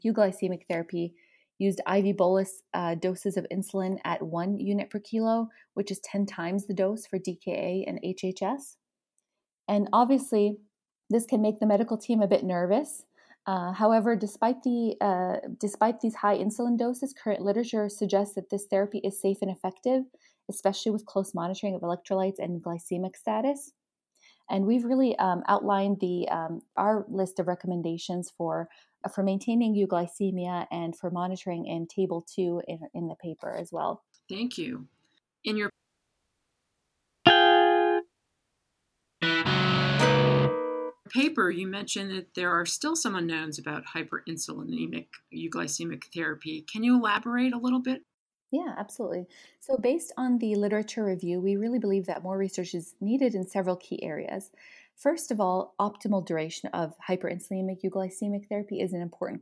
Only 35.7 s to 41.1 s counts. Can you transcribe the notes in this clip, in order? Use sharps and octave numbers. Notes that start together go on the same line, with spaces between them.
F4 G#4 G5
E3
C#2 F#3
A#3 D#4 B4